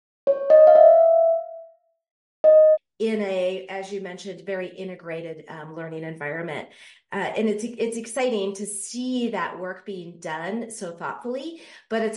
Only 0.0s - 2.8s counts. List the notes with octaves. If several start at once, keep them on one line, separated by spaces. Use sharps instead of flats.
C#5
D#5
F5
E5
D#5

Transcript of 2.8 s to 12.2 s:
in a, as you mentioned, very integrated um, learning environment. Uh, and it's it's exciting to see that work being done so thoughtfully, but it's